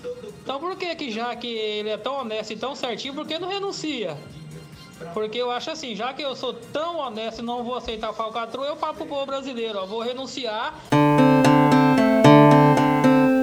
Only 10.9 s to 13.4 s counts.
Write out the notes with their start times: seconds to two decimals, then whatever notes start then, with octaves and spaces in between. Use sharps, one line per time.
10.92 D3
11.18 C4
11.44 D3
11.72 C4
11.98 A3
12.24 D3
12.51 C4
12.77 D3
13.04 C4